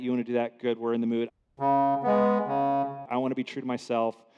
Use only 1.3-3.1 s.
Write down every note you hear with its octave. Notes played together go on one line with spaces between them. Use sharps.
C#3
G#3 B3
C#3